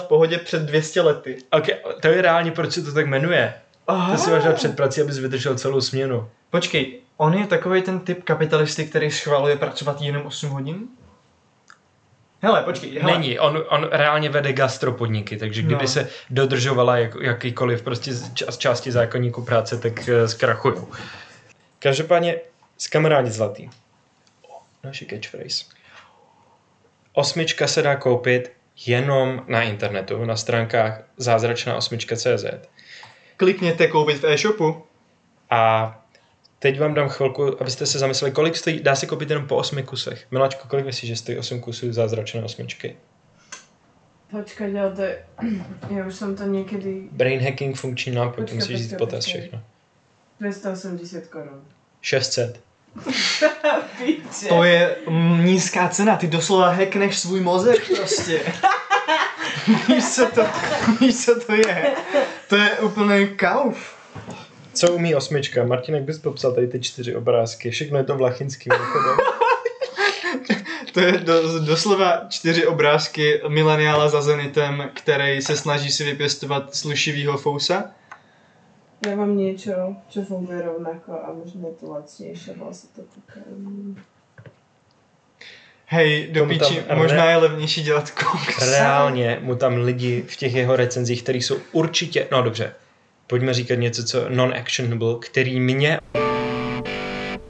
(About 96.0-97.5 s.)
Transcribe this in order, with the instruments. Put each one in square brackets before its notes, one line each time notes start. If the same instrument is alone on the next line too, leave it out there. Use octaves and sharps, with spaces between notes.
[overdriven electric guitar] C#2 B2 [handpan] A4 D5
[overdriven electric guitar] G3 B3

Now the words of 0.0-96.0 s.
pohodě před 200 lety. OK, to je reálně, proč se to tak jmenuje. Aha. To si máš před prací, abys vydržel celou směnu. Počkej, on je takový ten typ kapitalisty, který schvaluje pracovat jenom 8 hodin? Hele, počkej, hele. Není, on, on reálně vede gastropodniky, takže kdyby No. se dodržovala jak, jakýkoliv prostě z části zákonníku práce, tak uh, zkrachují. Každopádně s kamarádi zlatý. Naši catchphrase. Osmička se dá koupit jenom na internetu, na stránkách zázračná osmička.cz. Klikněte koupit v e-shopu. A teď vám dám chvilku, abyste se zamysleli, kolik stojí, dá se koupit jenom po osmi kusech. Miláčko, kolik myslíš, že stojí osm kusů zázračné osmičky? Počkej, ale to je... Já už jsem to někdy... Brain hacking funkční nápoj, to musíš říct potaz počkej. všechno. 280 korun. 600. Píče. To je mm, nízká cena, ty doslova hackneš svůj mozek prostě. víš, co to, víš, co to je? To je úplný kauf. Co umí osmička? Martin, jak bys popsal tady ty čtyři obrázky? Všechno je to vlachinský mimochodem. To je do, doslova čtyři obrázky mileniála za Zenitem, který se snaží si vypěstovat slušivýho fousa. Ja mám niečo, čo funguje rovnako a možno je to lacnejšie, ale sa to kúkam. Hej, do píči, možná je levnější dělat koks. Reálně mu tam lidi v těch jeho recenzích, který jsou určitě, no dobře, pojďme říkat něco, co non-actionable, který mě